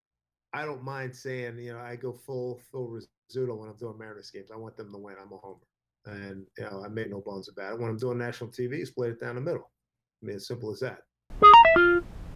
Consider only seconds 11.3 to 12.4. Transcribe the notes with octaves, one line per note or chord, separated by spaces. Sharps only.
G#4
A#5
E5
F4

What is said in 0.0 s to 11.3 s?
I don't mind saying, you know, I go full Phil Rizzuto when I'm doing Mariners games. I want them to win. I'm a homer. And, you know, I made no bones about it. When I'm doing national TV, split it down the middle. I mean, as simple as that.